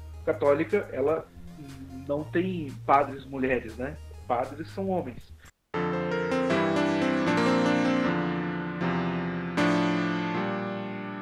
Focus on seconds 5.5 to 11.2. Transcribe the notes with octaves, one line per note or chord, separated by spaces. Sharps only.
F2 D3 F3 A4
C5
A#4
C4
G2 E3 G3 E4
D4
C4
A#2 F3 D4
A#3
C4
D4
C4
E2 D3 F3 D4
E2 C3 F3
A2 F3 D4
A#2 G3